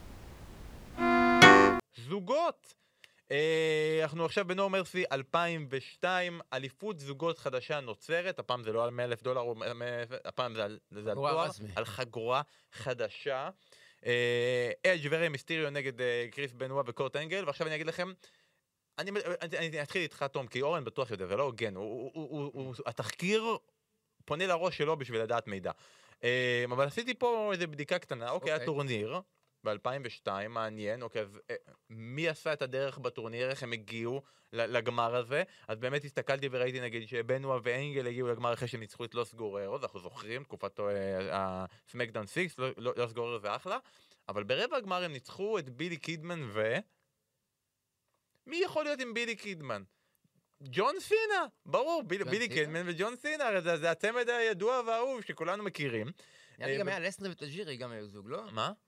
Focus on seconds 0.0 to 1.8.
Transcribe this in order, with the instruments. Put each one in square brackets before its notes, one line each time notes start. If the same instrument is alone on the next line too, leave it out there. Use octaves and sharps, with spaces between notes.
[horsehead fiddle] B3 F4
[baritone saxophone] G2 [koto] F#4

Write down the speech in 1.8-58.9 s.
זוגות. אה, אנחנו עכשיו בנו מרסי 2002, אליפות זוגות חדשה נוצרת, הפעם זה לא על 100 אלף דולר, הפעם זה על, זה על תואר. על חגורה חדשה. אה, אג' ורי מיסטיריו נגד אה, קריס בנואה וקורט אנגל, ועכשיו אני אגיד לכם, אני, אני, אני אתחיל איתך, תום, כי אורן בטוח יודע, זה לא הוגן. התחקיר פונה לראש שלו בשביל לדעת מידע. אה, אבל עשיתי פה איזה בדיקה קטנה, אוקיי, אוקיי. הטורניר ב-2002, מעניין, אוקיי, אז אה, מי עשה את הדרך בטורניר, איך הם הגיעו לגמר הזה? אז באמת הסתכלתי וראיתי נגיד שבנואה ואנגל הגיעו לגמר אחרי שהם ניצחו את לוס גוררו, אז אנחנו זוכרים, תקופת הסמקדאון 6, לא- לא- לוס גוררו זה אחלה, אבל ברבע הגמר הם ניצחו את בילי קידמן ו... מי יכול להיות עם בילי קידמן? ג'ון סינה, ברור, ביל, בילי? קידמן וג'ון סינה, הרי זה, זה הצמד הידוע והאהוב שכולנו מכירים. נראה לי אה, גם היה לסנר וטאג'ירי גם היו זוג, לא? מה?